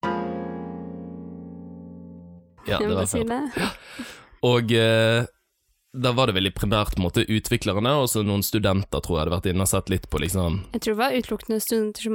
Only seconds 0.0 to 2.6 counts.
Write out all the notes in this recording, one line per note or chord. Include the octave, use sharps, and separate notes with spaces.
F2 F3 G#3 A#3 C#4 G#4 B5